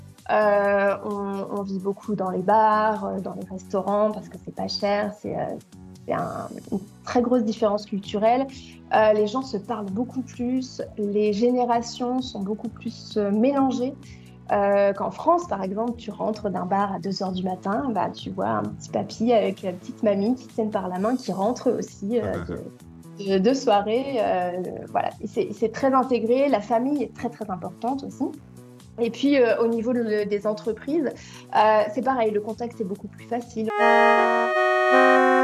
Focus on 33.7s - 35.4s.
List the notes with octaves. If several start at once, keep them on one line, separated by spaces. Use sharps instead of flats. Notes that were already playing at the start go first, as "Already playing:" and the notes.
Already playing: G#4
A#3 D#5
F#4
F#4
C4